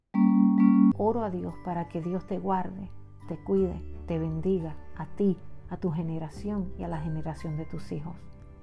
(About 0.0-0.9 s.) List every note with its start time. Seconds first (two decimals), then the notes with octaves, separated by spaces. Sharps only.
0.14 G3 A#3 C#4
0.58 G3 A#3 C#4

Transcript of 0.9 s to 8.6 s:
Oro a Dios para que Dios te guarde, te cuide, te bendiga a ti, a tu generación y a la generación de tus hijos.